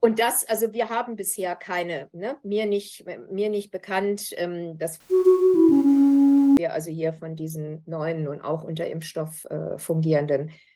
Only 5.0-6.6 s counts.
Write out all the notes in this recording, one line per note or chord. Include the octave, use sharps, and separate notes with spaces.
F#4
F#4
F#4
E4
C#4
C#4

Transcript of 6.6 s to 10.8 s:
wir also hier von diesen neuen und auch unter Impfstoff äh, fungierenden